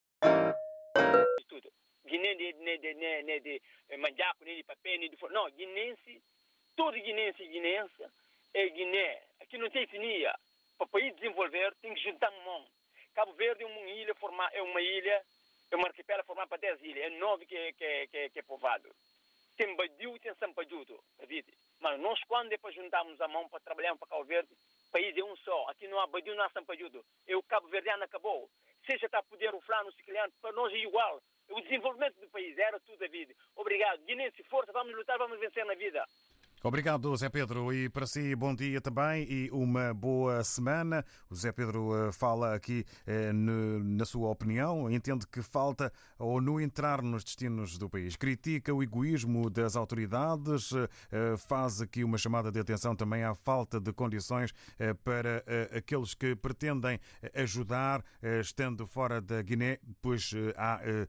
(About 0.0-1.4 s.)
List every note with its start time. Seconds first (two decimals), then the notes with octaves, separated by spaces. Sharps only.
0.22 G#2 E3 G3 A#3 C#4 D#5
0.96 G#2 E3 G3 A#3 C#4 C#5
1.14 B4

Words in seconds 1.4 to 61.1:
de tudo. Guiné de, de, de, de, de, de eh, manjaco, nem de papel, nem de... Não, guinense, todo guinense e guinense é Guiné. Aqui não tem etnia. Para o país desenvolver, tem que juntar mão. Cabo Verde é uma ilha, forma, é uma ilha, é uma arquipélago formada para 10 ilhas. É nove que, que, que, que é povoado. Tem Badiu e tem Sampajudo, David. Mas nós, quando para juntarmos a mão para trabalharmos para Cabo Verde, o país é um só. Aqui não há Badiu, não há Sampajudo. É o Cabo Verdeano acabou. Seja está a poder o Flano, o Siciliano, para nós é igual. O desenvolvimento do país era tudo, David. Obrigado. Guinense, força, vamos lutar, vamos vencer na vida. Obrigado, Zé Pedro. E para si, bom dia também e uma boa semana. O Zé Pedro eh, fala aqui eh, na sua opinião, entende que falta ou não entrar nos destinos do país. Critica o egoísmo das autoridades, eh, faz aqui uma chamada de atenção também à falta de condições para aqueles que pretendem ajudar, estando fora da Guiné, pois há